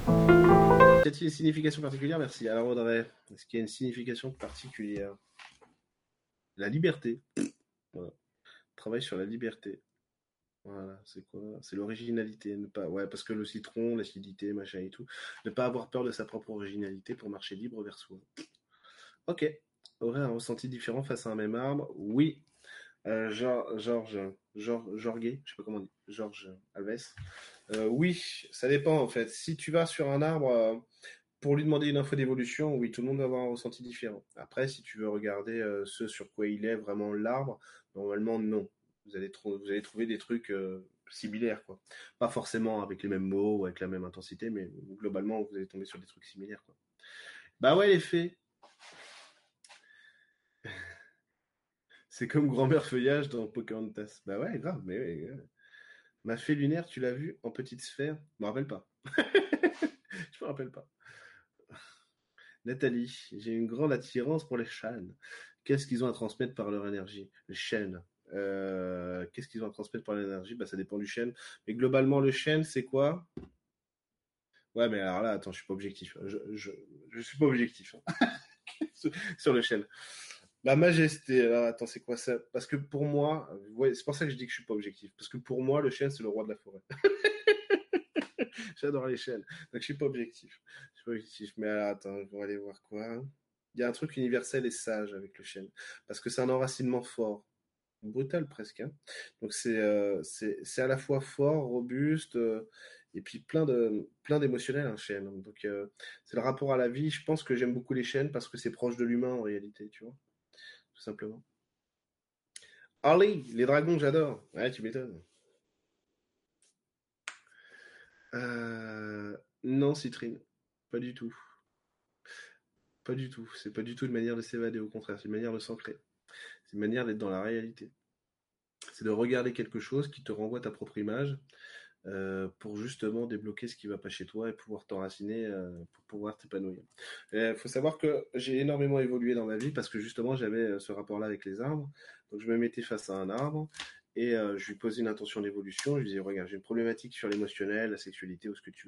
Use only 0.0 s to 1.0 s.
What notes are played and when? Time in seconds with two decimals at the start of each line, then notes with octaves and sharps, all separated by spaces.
0.07 A2 E3
0.29 F4
0.44 F4
0.49 A2 E3 G4
0.70 B4
0.80 C5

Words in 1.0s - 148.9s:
Y a-t-il une signification particulière? Merci. Alors Audrey, est-ce qu'il y a une signification particulière? La liberté. Voilà. Travaille sur la liberté. Voilà, c'est quoi? C'est l'originalité, ne pas, ouais, parce que le citron, l'acidité, machin et tout, ne pas avoir peur de sa propre originalité pour marcher libre vers soi. Ok. Aurait un ressenti différent face à un même arbre? Oui. Euh, Georges, Georges, je sais pas comment on dit, Georges Alves. Euh, oui, ça dépend en fait. Si tu vas sur un arbre euh, pour lui demander une info d'évolution, oui, tout le monde va avoir un ressenti différent. Après, si tu veux regarder euh, ce sur quoi il est vraiment l'arbre, normalement non vous allez, vous allez trouver des trucs euh, similaires, quoi. Pas forcément avec les mêmes mots ou avec la même intensité, mais globalement, vous allez tomber sur des trucs similaires, quoi. Bah ouais, les faits. C'est comme grand-mère feuillage dans Pocahontas. Bah ouais, grave, mais ouais, Ma fée lunaire, tu l'as vue en petite sphère? Je me rappelle pas. Je me rappelle pas. Nathalie, j'ai une grande attirance pour les chênes. Qu'est-ce qu'ils ont à transmettre par leur énergie? Les chênes. Euh, qu'est-ce qu'ils ont à transmettre par l'énergie? Bah, Ça dépend du chêne. Mais globalement, le chêne, c'est quoi? Ouais, mais alors là, attends, je suis pas objectif. Je, je, je suis pas objectif hein. sur le chêne. La majesté. Alors attends, c'est quoi ça? Parce que pour moi, ouais, c'est pour ça que je dis que je suis pas objectif. Parce que pour moi, le chêne, c'est le roi de la forêt. J'adore les chênes. Donc je suis pas objectif. Je suis pas objectif. Mais alors, attends, on va aller voir quoi? Il y a un truc universel et sage avec le chêne. Parce que c'est un enracinement fort brutal presque. Hein. Donc c'est euh, c'est à la fois fort, robuste euh, et puis plein de plein d'émotionnel un chêne. Donc euh, c'est le rapport à la vie. Je pense que j'aime beaucoup les chênes parce que c'est proche de l'humain en réalité, tu vois, simplement. Harley, les dragons, j'adore. Ouais, tu m'étonnes. Euh, non, Citrine, pas du tout. Pas du tout. C'est pas du tout une manière de s'évader. Au contraire, c'est une manière de s'ancrer. C'est une manière d'être dans la réalité. C'est de regarder quelque chose qui te renvoie ta propre image euh, pour justement débloquer ce qui va pas chez toi et pouvoir t'enraciner euh, pour pouvoir t'épanouir. Il faut savoir que j'ai énormément évolué dans ma vie parce que justement j'avais euh, ce rapport-là avec les arbres. Donc je me mettais face à un arbre et euh, je lui posais une intention d'évolution. Je lui disais, regarde, j'ai une problématique sur l'émotionnel, la sexualité ou ce que tu